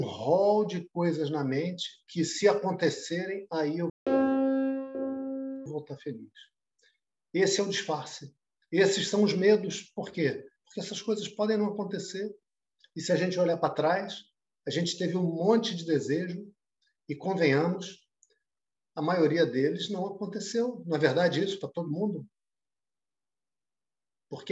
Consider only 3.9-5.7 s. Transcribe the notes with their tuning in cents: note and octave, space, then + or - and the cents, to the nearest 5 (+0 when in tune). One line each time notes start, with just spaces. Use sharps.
C4 +40
C4 +40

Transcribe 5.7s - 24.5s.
vou estar feliz. Esse é o disfarce. Esses são os medos. Por quê? porque essas coisas podem não acontecer. E se a gente olhar para trás, a gente teve um monte de desejo e convenhamos, a maioria deles não aconteceu. Não é verdade isso para todo mundo? Porque